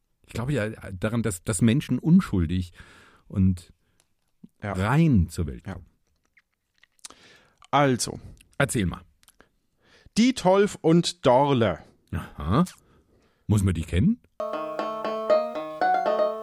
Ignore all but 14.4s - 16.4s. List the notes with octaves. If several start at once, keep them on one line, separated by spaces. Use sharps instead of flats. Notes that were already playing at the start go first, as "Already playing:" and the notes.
Already playing: A3 D#5
D#3
A3
A3
A#3 D#5
D#3
F#3 F#5
F5
A3 D#5
D#5